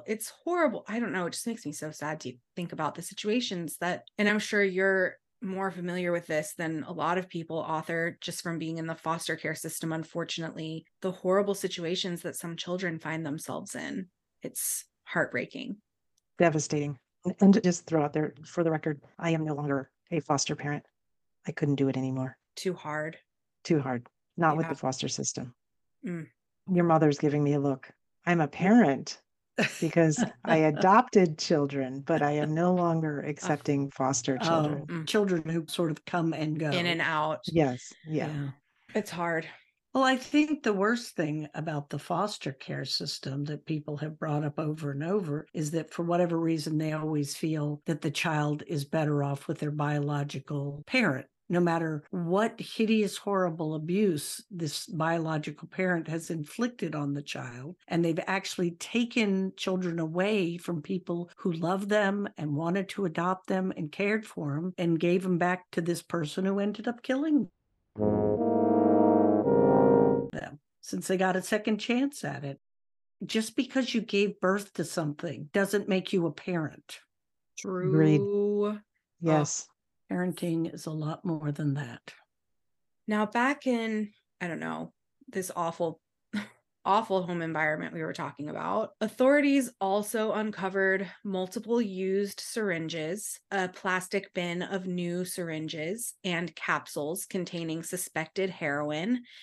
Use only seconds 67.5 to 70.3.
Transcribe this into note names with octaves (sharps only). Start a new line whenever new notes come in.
B1 F2 G#2
G#2 A3 A#3 D#4 E4
G#1 C#3 G3 C4 A#4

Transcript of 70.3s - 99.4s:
them since they got a second chance at it just because you gave birth to something doesn't make you a parent. True. Yes. Parenting is a lot more than that. Now, back in, I don't know, this awful, awful home environment we were talking about, authorities also uncovered multiple used syringes, a plastic bin of new syringes, and capsules containing suspected heroin